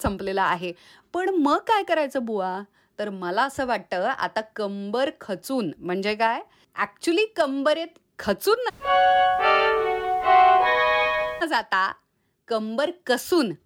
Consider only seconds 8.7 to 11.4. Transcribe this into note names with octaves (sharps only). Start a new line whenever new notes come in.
C#5 F#5 F#6
G4 A4 D5 D#5 F6
F#4 F#5
F#4 G4 E5 F#5 C6
B4 D#5 G#5 C#6 A#6